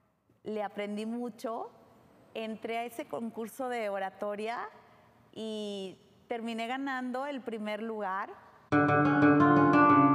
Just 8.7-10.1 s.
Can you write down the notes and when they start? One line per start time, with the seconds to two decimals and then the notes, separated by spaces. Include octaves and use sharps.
8.72 D3
8.88 D3
9.05 C#4
9.22 D3
9.40 F4
9.56 C#4
9.73 D4
9.89 C#3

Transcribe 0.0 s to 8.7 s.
Le aprendí mucho. Entré a ese concurso de oratoria y terminé ganando el primer lugar.